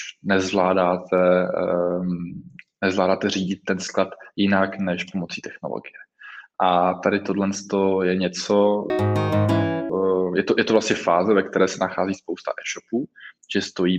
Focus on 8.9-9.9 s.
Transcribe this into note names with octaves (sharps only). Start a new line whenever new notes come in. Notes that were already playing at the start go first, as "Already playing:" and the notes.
Already playing: D#4 F#4
G#2
D#3
G#2
E3 C#4 E4